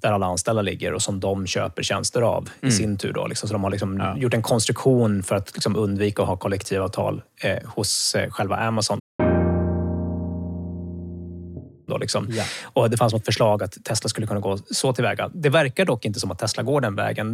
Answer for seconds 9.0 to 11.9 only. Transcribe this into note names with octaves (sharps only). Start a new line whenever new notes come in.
F2 A#2 G3 D#4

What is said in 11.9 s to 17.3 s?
Då, liksom. Ja. Och Det fanns något förslag att Tesla skulle kunna gå så tillväga. Det verkar dock inte som att Tesla går den vägen.